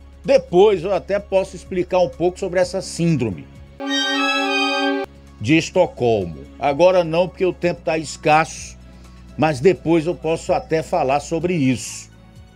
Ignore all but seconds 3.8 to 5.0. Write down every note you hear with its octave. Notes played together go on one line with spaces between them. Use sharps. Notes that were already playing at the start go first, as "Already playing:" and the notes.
Already playing: C#4 G4
G6 A#6
E6 G#6
D#6 G6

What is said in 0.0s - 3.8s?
Depois eu até posso explicar um pouco sobre essa síndrome